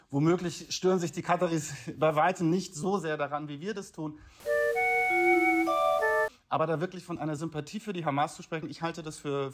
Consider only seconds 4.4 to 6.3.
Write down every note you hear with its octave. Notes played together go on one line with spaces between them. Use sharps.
A#4 D5
F#5
F4
E4
D5 E5 F#5 D6
A4 D#5 D6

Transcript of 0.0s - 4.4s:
Womöglich stören sich die Kataris bei weitem nicht so sehr daran, wie wir das tun.